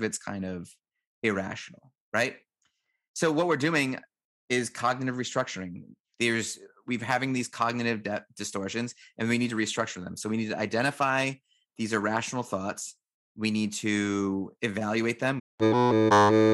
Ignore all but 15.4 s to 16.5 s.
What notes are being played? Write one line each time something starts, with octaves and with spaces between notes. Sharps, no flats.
A2
B2
A2
G#2
A2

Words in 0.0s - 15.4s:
it's kind of irrational, right? So what we're doing is cognitive restructuring. There's, we've having these cognitive de- distortions and we need to restructure them. So we need to identify these are rational thoughts. We need to evaluate them.